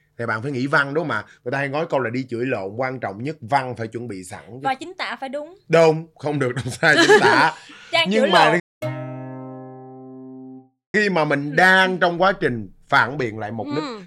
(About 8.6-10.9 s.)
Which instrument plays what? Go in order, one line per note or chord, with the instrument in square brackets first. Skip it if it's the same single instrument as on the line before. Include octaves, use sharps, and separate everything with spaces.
[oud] C3 D#4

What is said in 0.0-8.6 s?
thì bạn phải nghĩ văn đúng không mà người ta hay nói câu là đi chửi lộn quan trọng nhất văn phải chuẩn bị sẵn chứ. và chính tả phải đúng. Đúng không được đâu sai chính tả. Nhưng mà lộn.